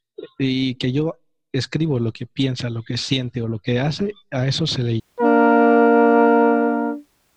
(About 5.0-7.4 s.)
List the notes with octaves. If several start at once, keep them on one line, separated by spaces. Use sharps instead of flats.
A#3 D4 A#4